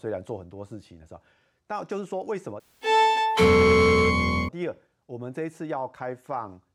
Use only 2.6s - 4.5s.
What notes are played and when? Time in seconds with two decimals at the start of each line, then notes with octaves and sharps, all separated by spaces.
2.83 A4 A5
3.38 E1 F#2 A4 C6 C#6 D7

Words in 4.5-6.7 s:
第一个，我们这一次要开放。